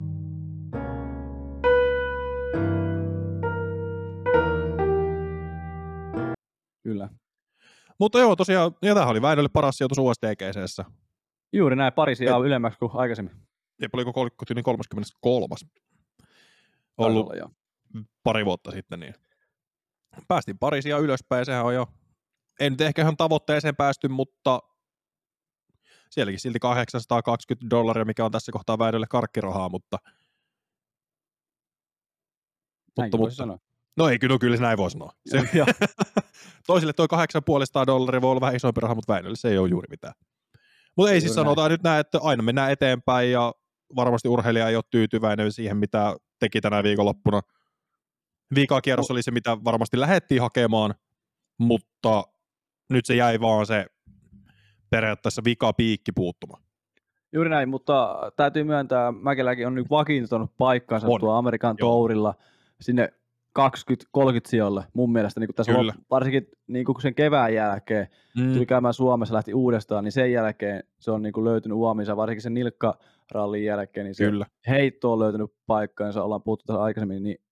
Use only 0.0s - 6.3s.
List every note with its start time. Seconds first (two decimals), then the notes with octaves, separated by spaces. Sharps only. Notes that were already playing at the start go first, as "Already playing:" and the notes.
Already playing: G2 D#3
0.73 C#2 B2 A#3 C#4
1.64 B4
2.54 G2 E3 A#3 E4
3.43 A#4
4.26 B4
4.33 E2 D#3 A#3 E4 A#4
4.79 G4
6.14 B2 A#3 E4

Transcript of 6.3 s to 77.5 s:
Kyllä. Mutta joo, tosiaan, ja tämähän oli Väinölle paras sijoitus USDGCssä. Juuri näin, pari sijaa ylemmäksi kuin aikaisemmin. Ja oliko kolkkotyinen 33. Taisi Ollut olla, pari vuotta sitten, niin päästiin pari sijaa ylöspäin, sehän on jo, ei nyt ehkä ihan tavoitteeseen päästy, mutta sielläkin silti 820 dollaria, mikä on tässä kohtaa Väinölle karkkirahaa, mutta voisi mutta- sanoa. no ei kyllä, kyllä se näin voi sanoa. Se, Joo. toisille toi 850 dollaria voi olla vähän isompi raha, mutta Väinölle se ei ole juuri mitään. Mutta ei siis Juuri näin. sanotaan nyt näin, että aina mennään eteenpäin ja varmasti urheilija ei ole tyytyväinen siihen, mitä teki tänä viikonloppuna. Viikaa kierros oli se, mitä varmasti lähettiin hakemaan, mutta nyt se jäi vaan se periaatteessa vika piikki puuttumaan. Juuri näin, mutta täytyy myöntää, Mäkeläkin on nyt vakiintunut paikkansa On. tuo Amerikan tourilla sinne 20-30 sijoille mun mielestä, niin tässä Kyllä. lop- varsinkin niin kuin sen kevään jälkeen, Mm. tuli käymään Suomessa, lähti uudestaan, niin sen jälkeen se on niin kuin löytynyt uominsa, varsinkin sen nilkkarallin jälkeen, niin se Kyllä. heitto on löytynyt paikkaansa, ollaan puhuttu tässä aikaisemmin, niin